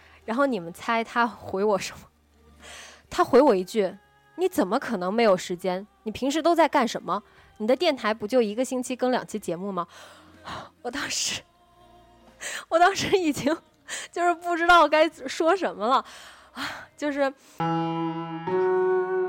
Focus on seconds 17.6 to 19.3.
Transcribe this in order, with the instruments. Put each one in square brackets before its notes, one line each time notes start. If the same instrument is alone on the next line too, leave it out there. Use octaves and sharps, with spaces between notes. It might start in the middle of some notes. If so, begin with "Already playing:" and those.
Already playing: [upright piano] E3 [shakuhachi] E4
[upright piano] F#3 [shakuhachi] F#4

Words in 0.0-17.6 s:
然后你们猜他回我什么？他回我一句。”你怎么可能没有时间？你平时都在干什么？你的电台不就一个星期更两期节目吗？我当时，我当时已经就是不知道该说什么了啊，就是